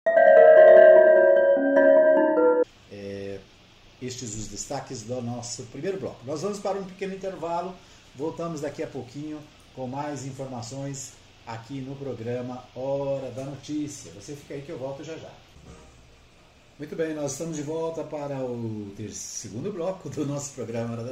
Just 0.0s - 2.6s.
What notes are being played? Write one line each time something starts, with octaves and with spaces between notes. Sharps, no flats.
E5
C#5 D#5 F5
C#5 D#5
A#4 D#5 F5
D5 E5
F#4 C#5 D#5
E5
F#4 C#5 D#5
F4
C#5
C#5
C#4
F4 C#5 D#5
F4
D#4
B4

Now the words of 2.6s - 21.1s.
é, estes os destaques do nosso primeiro bloco. Nós vamos para um pequeno intervalo, voltamos daqui a pouquinho com mais informações aqui no programa Hora da Notícia. Você fica aí que eu volto já já. Muito bem, nós estamos de volta para o segundo bloco do nosso programa Hora da